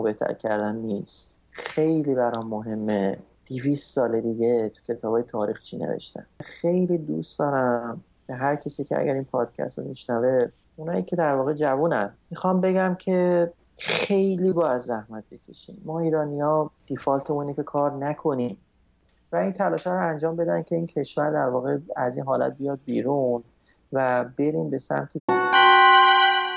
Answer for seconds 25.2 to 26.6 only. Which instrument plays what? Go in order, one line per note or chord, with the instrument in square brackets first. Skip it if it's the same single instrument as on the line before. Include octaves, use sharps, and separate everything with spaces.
[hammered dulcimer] F#4 F#5 A5
[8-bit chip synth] G5 F#6 B6 [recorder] C6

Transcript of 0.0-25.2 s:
بهتر کردن نیست. خیلی برام مهمه. دیویست سال دیگه تو کتاب های تاریخ چی نوشتن. خیلی دوست دارم به هر کسی که اگر این پادکست رو میشنوه اونایی که در واقع جوونن. می‌خوام بگم که خیلی با از زحمت بکشیم. ما ایرانی ها دیفالتمونه که کار نکنیم. و این تلاش رو انجام بدن که این کشور در واقع از این حالت بیاد بیرون و بریم به سمتی